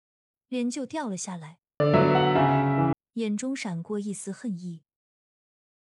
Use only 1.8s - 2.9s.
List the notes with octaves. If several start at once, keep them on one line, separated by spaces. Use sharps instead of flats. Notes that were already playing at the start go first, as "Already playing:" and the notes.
Already playing: D3 D5
F#3 B3 E5
F#5
C#3 E5
E3